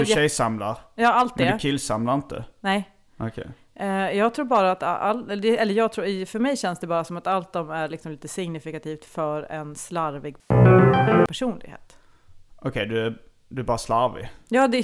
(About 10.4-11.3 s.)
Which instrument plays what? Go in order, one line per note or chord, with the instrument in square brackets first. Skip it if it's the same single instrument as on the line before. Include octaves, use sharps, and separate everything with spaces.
[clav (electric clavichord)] B1
F#3
C3
G5
F3 A3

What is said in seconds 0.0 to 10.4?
tjejsamlar, ja, allt men det. du killsamlar inte? Nej. Okej. Eh, jag tror bara att, all, eller jag tror, för mig känns det bara som att allt de är liksom lite signifikativt för en slarvig